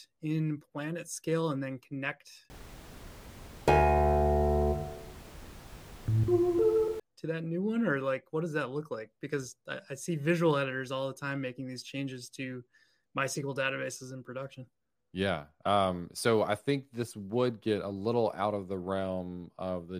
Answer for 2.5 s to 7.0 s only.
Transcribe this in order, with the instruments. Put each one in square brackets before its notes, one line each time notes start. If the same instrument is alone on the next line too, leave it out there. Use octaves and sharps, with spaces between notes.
[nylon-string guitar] D2 G#5
[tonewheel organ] A2
F4
A4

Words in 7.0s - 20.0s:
to that new one, or like what does that look like? Because I, I see visual editors all the time making these changes to MySQL databases in production. Yeah. Um, so I think this would get a little out of the realm of the